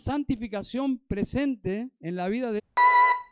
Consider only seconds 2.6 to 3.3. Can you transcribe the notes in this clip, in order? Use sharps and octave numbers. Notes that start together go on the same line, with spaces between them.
B5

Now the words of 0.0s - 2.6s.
santificación presente en la vida de